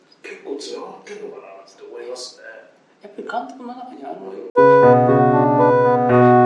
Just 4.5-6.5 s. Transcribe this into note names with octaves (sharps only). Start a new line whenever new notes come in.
C#3 B4
B2 B3
C#3 F#4
D4
B4
B3
B2 F#4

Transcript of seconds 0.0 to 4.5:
結構つながってるのかなって思いますね。やっぱり監督の中にあの